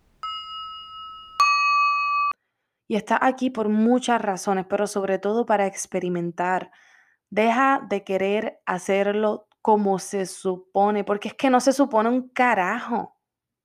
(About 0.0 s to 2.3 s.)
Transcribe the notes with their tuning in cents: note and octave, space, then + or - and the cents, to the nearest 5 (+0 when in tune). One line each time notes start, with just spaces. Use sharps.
E6 -30
D6 -20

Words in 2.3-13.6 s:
Y está aquí por muchas razones, pero sobre todo para experimentar. Deja de querer hacerlo como se supone, porque es que no se supone un carajo.